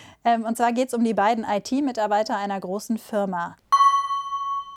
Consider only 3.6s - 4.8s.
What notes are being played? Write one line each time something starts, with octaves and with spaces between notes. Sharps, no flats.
C#6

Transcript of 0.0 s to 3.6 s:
Ähm, und zwar geht es um die beiden IT-Mitarbeiter einer großen Firma.